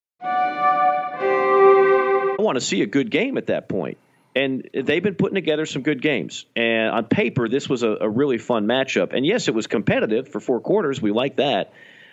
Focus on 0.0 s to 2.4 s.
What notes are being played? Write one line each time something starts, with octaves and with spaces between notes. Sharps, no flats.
D5 F#5
G4 C5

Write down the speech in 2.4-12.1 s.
want to see a good game at that point and they've been putting together some good games. And on paper, this was a, a, really fun matchup. And yes, it was competitive for four quarters. We like that,